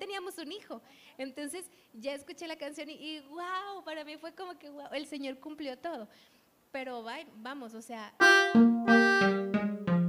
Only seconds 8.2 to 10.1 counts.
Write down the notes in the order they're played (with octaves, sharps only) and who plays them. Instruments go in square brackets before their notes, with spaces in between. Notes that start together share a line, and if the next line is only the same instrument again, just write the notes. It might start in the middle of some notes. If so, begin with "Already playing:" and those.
[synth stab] F4 [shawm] G4
[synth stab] A#3
[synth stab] A#3 [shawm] G4
[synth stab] G3
G#3
F3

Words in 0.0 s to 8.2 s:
teníamos un hijo. Entonces, ya escuché la canción y, wow, para mí fue como que, wow, el Señor cumplió todo. Pero vamos, o sea,